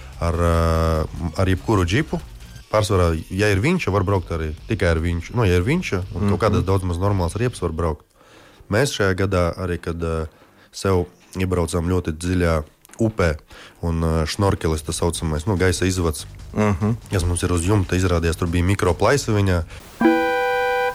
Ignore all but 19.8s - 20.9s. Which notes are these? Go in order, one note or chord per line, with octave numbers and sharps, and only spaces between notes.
A#3 E4 B4 G5